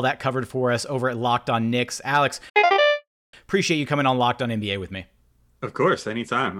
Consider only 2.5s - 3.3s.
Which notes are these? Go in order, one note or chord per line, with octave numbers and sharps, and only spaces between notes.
G#4
F5
G4
D5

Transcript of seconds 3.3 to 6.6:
appreciate you coming on Locked On NBA with me. Of course, anytime.